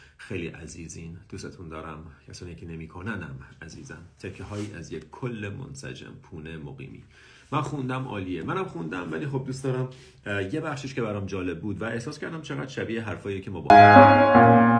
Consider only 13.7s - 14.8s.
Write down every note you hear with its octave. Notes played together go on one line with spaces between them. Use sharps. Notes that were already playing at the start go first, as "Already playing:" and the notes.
Already playing: G#2 F5 G#5
C#4
A#2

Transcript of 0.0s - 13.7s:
خیلی عزیزین. دوستتون دارم. کسانی که نمیکننم عزیزم. تکه هایی از یک کل منسجم پونه مقیمی. من خوندم عالیه. منم خوندم ولی خب دوست دارم یه بخشش که برام جالب بود و احساس کردم چقدر شبیه حرفایی که ما با